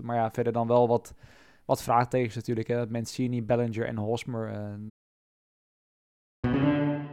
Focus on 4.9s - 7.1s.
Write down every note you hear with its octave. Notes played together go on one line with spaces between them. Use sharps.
B2
C#3
D3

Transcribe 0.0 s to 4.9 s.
Maar ja, verder dan wel wat, wat vraagtekens natuurlijk. Hè? Mancini, Bellinger en Hosmer.